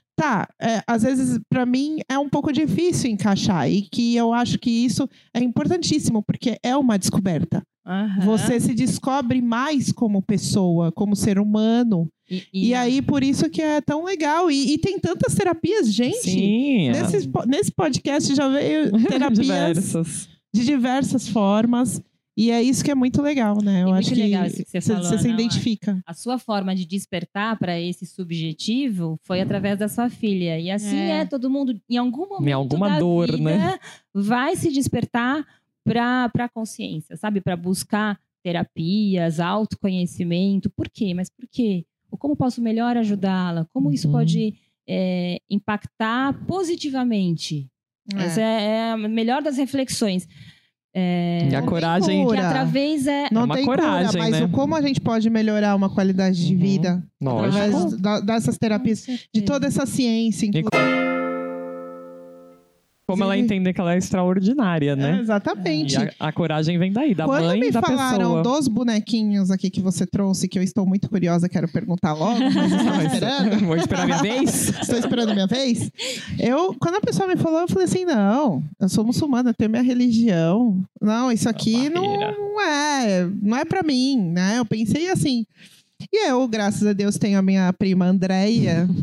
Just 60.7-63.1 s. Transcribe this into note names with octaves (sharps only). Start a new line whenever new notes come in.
F3 C4 F4 A4 D5 D#5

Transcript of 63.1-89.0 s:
como ela entender que ela é extraordinária, É, né? exatamente. E a, a coragem vem daí, da Quando mãe me e da falaram pessoa. dos bonequinhos aqui que você trouxe, que eu estou muito curiosa, quero perguntar logo, mas estava esperando. Vou esperar minha vez. Estou esperando a minha vez. Eu, quando a pessoa me falou, eu falei assim: não, eu sou muçulmana, eu tenho minha religião. Não, isso aqui não, não é, não é pra mim, né? Eu pensei assim. E eu, graças a Deus, tenho a minha prima Andréia,